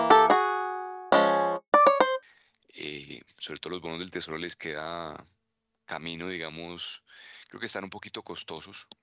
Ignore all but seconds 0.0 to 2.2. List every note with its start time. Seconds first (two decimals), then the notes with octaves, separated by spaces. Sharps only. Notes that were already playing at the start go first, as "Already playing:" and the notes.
Already playing: E3 A#3
0.10 G4 A4
0.30 F#4 G#4
1.12 F3 G#3 C#4
1.74 D5
1.87 C#5
2.00 C5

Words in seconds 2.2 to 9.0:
eh, sobre todo los bonos del Tesoro, les queda camino, digamos, creo que están un poquito costosos